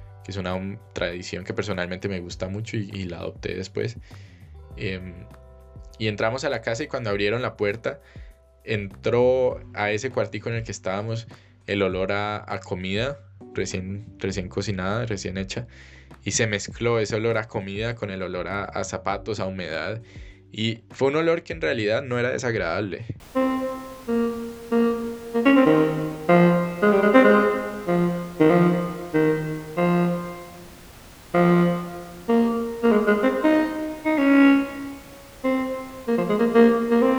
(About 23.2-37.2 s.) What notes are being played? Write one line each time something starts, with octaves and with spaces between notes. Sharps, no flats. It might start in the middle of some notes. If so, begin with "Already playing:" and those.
C4
A#3
A#3
A#3
C#4
C4
D#3
F3
G#3
G3
G#3
C4
G#3
F3
D#3
F3
D#3
F3
F3
A#3
A#3
G#3
G#3
C4
D#4
D#4
C#4
C4
A#3
F3
G#3
A#3
A#3
A#3
C4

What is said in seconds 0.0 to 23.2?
que es una tradición que personalmente me gusta mucho y, la adopté después. Em, y entramos a la casa y cuando abrieron la puerta, entró a ese cuartico en el que estábamos el olor a, comida recién, recién cocinada, recién hecha. Y se mezcló ese olor a comida con el olor a zapatos, a humedad. Y fue un olor que en realidad no era desagradable.